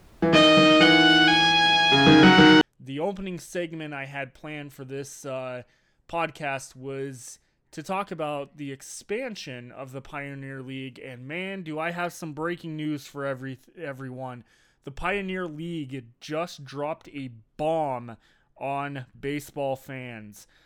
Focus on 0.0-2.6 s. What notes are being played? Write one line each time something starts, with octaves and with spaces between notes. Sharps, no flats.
E3
D#3 D#5
D#3
E3 F#5
G#5
C#3
D#3
F#3 F#5
D#3